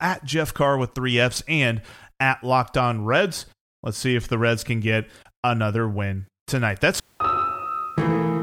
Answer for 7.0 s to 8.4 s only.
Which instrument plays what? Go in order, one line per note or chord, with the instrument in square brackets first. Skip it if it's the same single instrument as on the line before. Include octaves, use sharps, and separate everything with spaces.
[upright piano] D#6 E6
[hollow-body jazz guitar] E3 A3 A#3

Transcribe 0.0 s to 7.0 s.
at Jeff Carr with three F's and at Locked On Reds. let's see if the Reds can get another win tonight. That's